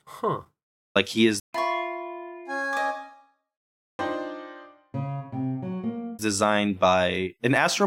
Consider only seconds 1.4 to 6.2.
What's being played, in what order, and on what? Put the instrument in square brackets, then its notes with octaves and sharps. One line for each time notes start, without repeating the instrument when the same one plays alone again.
[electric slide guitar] F4 [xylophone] E5 A6 [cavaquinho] B5 C#6
[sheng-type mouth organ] C#4 G#5
[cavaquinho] D#5 D6
[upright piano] D4 D#4 F4 C5 D5 G5
[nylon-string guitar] C#3
C3
F#3
A#3